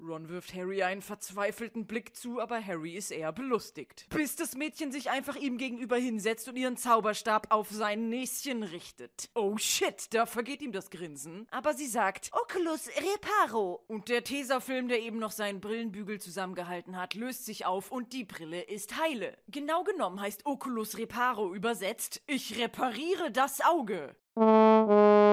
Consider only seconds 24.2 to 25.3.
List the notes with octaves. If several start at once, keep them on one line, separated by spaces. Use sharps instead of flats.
A3
G#3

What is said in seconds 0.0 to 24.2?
Ron wirft Harry einen verzweifelten Blick zu, aber Harry ist eher belustigt. Bis das Mädchen sich einfach ihm gegenüber hinsetzt und ihren Zauberstab auf sein Näschen richtet. Oh shit, da vergeht ihm das Grinsen. Aber sie sagt, Oculus Reparo. Und der Tesafilm, der eben noch seinen Brillenbügel zusammengehalten hat, löst sich auf und die Brille ist heile. Genau genommen heißt Oculus Reparo übersetzt, ich repariere das Auge.